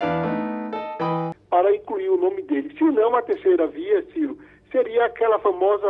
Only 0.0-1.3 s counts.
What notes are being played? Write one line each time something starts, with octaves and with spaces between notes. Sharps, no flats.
E2 D4 E4 B4 D5 F5
A3 B3 D#4
A4 D#5
E3 D#5 G5 B5 D#6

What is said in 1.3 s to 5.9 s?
para incluir o nome dele. Se não, a terceira via, Ciro, seria aquela famosa